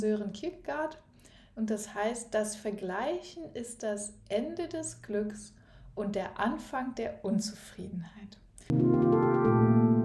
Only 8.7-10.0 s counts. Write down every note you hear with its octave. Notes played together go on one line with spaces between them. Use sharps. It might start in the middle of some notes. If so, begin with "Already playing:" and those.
Already playing: C3 D#3 A#3
F4
G4
F4
A4
G4
G4
A#2 A3 A4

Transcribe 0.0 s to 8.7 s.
Sören Kierkegaard und das heißt, das Vergleichen ist das Ende des Glücks und der Anfang der Unzufriedenheit.